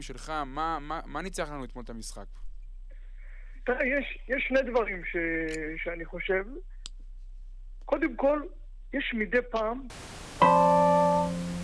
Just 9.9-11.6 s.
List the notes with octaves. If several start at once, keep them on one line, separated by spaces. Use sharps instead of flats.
F2 C5 D5 A5 B5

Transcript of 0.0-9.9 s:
שלך, מה, מה, מה ניצח לנו אתמול את המשחק? תראה, יש, יש שני דברים ש, שאני חושב. קודם כל, יש מדי פעם,